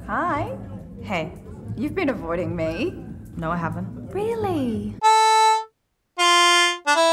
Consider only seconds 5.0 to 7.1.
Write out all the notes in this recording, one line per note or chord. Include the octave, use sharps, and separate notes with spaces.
A4
F4
D4
E4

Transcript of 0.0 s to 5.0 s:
Hi. Hey, you've been avoiding me. No, I haven't. Really?